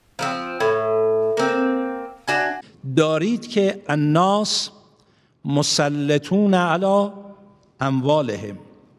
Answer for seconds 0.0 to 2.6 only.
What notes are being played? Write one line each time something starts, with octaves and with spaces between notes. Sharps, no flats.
F3 A#3 C4
A2
A#3 C4
D4 F#4 G#5